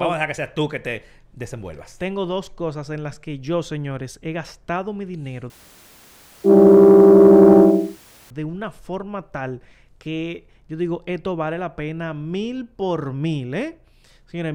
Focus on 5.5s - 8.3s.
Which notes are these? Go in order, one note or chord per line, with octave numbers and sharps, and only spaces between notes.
F#3 G3 D#4 E4 G4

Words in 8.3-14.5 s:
de una forma tal que yo digo, esto vale la pena mil por mil, ¿eh? Señores,